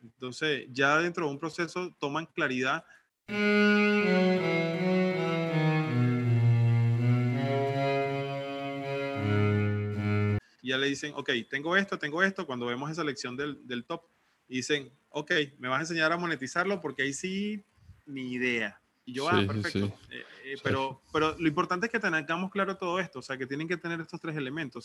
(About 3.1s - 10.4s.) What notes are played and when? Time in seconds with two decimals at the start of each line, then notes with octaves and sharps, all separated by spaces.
3.31 G#3
4.04 F#3
4.41 E3
4.78 F#3
5.15 E3
5.51 D#3
5.88 B2
6.25 A#2
6.99 B2
7.35 C#3
7.73 C#3
8.09 C#3
8.82 C#3
9.19 G#2
9.93 G#2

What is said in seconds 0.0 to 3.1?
Entonces, ya dentro de un proceso toman claridad